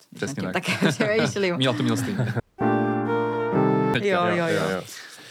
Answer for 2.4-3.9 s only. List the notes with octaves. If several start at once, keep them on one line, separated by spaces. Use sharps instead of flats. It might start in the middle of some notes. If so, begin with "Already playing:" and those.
A#2 A3 D4 F4 G4
A#4
C3 D#3 G3 A4